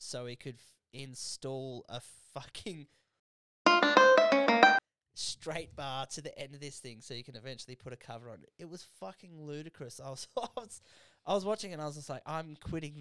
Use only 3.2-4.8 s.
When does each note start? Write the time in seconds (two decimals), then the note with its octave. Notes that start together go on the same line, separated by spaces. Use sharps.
3.66 F4
3.83 D4
3.97 C5
4.17 E5
4.32 C#4
4.48 A#3
4.63 G5